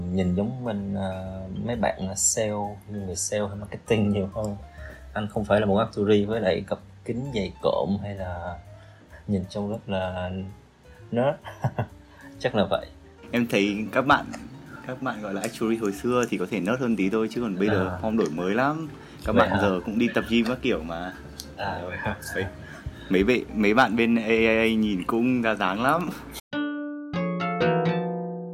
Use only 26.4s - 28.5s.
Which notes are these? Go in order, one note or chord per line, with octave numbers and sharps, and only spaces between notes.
D4
F3 G#4 C#5
A4 F5
E3 A#3 D#4 F#4 B4
F3 A5